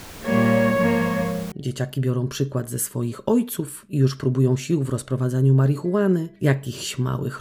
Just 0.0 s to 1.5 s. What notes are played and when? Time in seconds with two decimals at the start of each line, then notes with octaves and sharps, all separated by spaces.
0.23 A#2 G3 A#3 C#5
0.76 G#2 F3 A#3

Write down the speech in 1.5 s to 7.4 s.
Dzieciaki biorą przykład ze swoich ojców i już próbują sił w rozprowadzaniu marihuany, jakichś małych